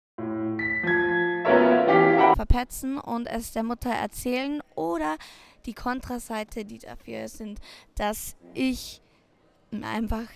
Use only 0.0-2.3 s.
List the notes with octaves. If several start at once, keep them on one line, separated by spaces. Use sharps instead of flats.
A2
B6
F3 G#6
B3 C#4 F4 A#4 C#5 E5
E3 C#4 G4 F5 D6 B6
A#4 E5 F#5 G5 B5